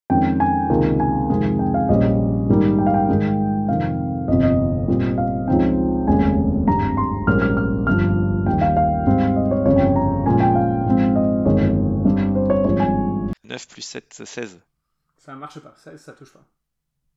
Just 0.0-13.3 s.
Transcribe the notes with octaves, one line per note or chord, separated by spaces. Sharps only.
F2 D#3 G#3 C#4 G5
G#5
C#2 C3 D#3 A#3 D#4
G#5
F2 C3 D#3 G#3
G5
F5
A#1 A#2 G3 C#4 D#5
G#2 D#3 G3 A#3 D#4
G5
F5
G5
G#2 D#3 G#3
F2 C3 D#3 F5
G1 F2 C3 D#5
D#5
A#2 G3 C4
F5
C#2 C#3 F3 C4 D#4 G5
F1 D#2 C#3 G#3 C#4 G#5
G#1 G2 G3 A#5
C6
A#1 G#2 G3 A#3 C#4 F6
F6
F6
G1 G2 F3 F6
D#2 D#3 G3 G5
F5
F5
G#2 G3 C4
D#5
C#5
G1 F2 C#3 G3 C#5
G5
G5
A#5
A#2 F3 G#3 C#4 G#5
G5
F5
G#2 F3 G#3 C4
D#5
G1 F2 D#3 G#3 C#5
G2 G3 C4
C5
C#5
G#1 G2 F3 G#3 C#5
G#5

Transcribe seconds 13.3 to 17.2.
9 plus 7, 16. Ça marche pas, ça, ça touche pas.